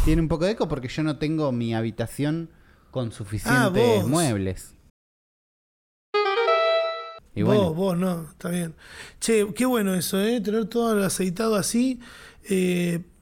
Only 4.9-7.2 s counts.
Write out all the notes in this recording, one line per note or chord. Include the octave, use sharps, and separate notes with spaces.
G#4
G4
A#4
E5